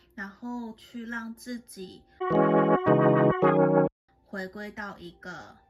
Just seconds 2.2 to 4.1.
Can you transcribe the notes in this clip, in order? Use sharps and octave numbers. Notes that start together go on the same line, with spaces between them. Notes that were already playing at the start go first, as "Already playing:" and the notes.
Already playing: F#4
E3 G#3 C#4
C#3 E3 G#3 D#4
D#3 F#3 C#4 G#4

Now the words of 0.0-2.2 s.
然后去让自己